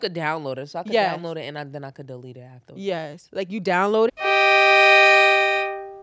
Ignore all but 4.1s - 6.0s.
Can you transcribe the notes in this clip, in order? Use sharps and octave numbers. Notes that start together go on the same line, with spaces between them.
G4 D#5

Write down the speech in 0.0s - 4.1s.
could download it, so I could Yes. download it and I, then I could delete it after. yes, like you download